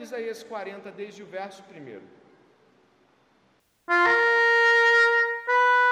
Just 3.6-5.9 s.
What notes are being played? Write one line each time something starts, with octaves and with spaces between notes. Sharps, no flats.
F4
A#4
B4